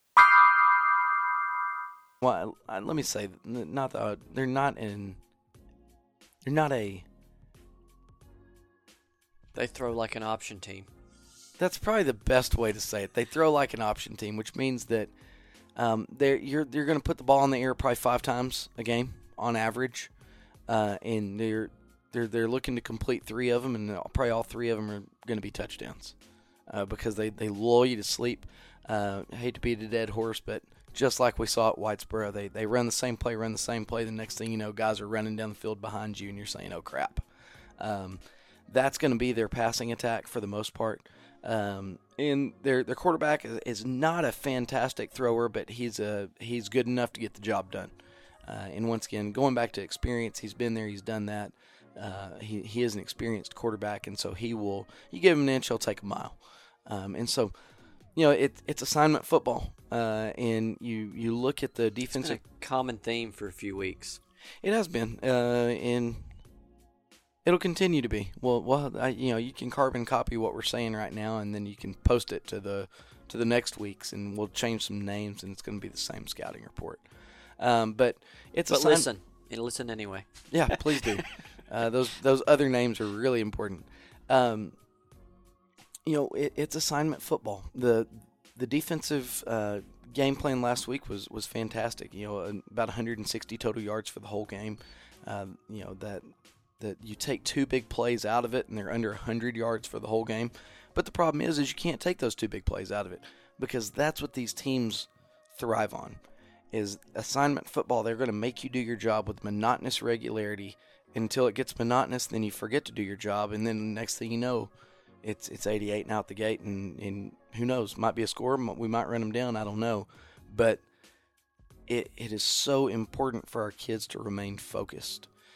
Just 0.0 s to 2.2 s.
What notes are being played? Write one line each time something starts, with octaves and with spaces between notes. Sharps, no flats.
B5 D6 D#6 F6 G6 C7